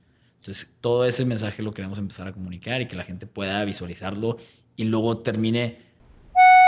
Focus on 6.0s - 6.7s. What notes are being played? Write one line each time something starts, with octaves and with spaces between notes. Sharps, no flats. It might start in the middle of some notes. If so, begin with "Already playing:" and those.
F#5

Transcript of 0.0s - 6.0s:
Entonces todo ese mensaje lo queremos empezar a comunicar y que la gente pueda visualizarlo y luego termine